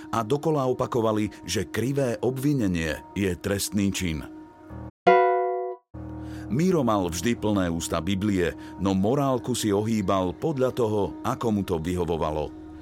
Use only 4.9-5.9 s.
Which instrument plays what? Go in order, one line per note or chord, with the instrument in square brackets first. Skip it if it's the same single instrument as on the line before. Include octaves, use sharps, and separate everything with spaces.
[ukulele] F#4 B4 F5